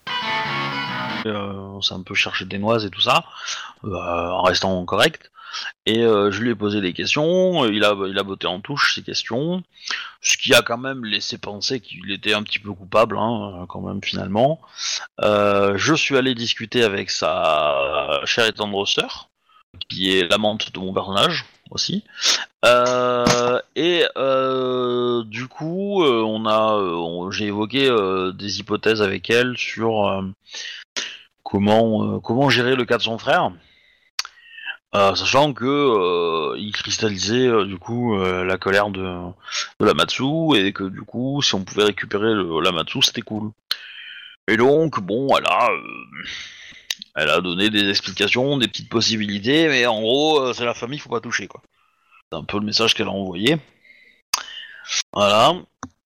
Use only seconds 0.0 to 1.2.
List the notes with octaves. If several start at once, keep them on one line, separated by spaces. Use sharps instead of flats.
B4 C5
B2 A3
C#2 C#4
B4
B1
G#2 A#3